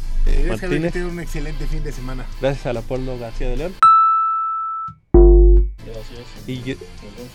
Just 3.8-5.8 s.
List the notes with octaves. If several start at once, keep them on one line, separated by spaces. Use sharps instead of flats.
E6
G1